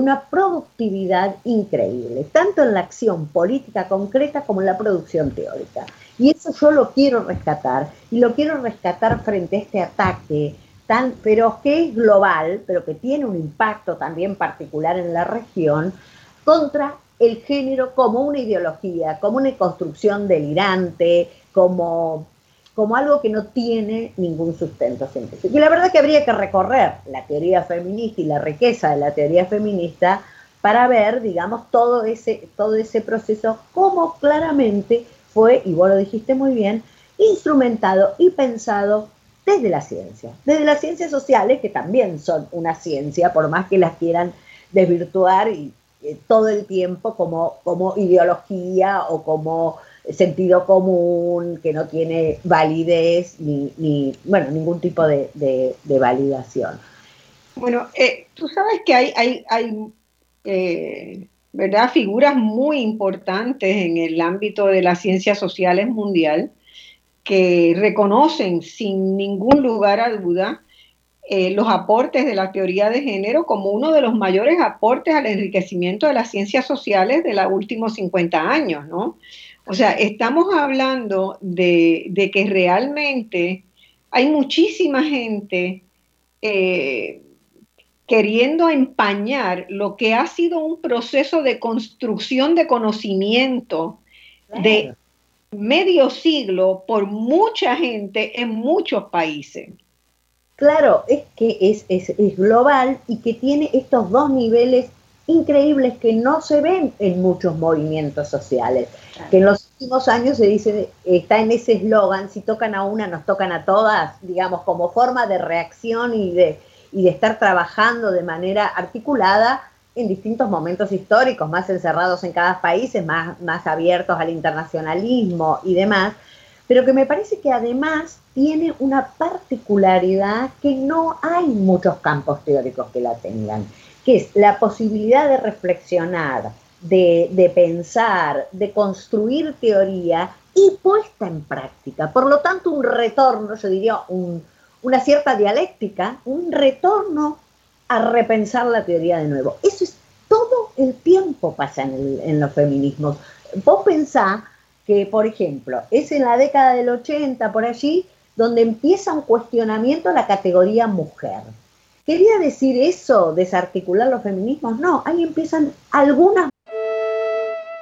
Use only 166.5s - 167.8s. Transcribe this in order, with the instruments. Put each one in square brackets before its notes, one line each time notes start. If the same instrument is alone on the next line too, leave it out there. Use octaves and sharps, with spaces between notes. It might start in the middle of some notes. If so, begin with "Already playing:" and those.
[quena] A4 [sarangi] E5